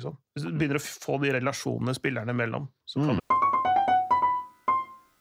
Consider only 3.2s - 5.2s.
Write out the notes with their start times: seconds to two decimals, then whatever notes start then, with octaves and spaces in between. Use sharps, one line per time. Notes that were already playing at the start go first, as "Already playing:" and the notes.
3.30 C6
3.42 C#6
3.53 C6
3.65 F#5
3.76 G5
3.88 F#5
4.11 B5
4.22 B5
4.68 C6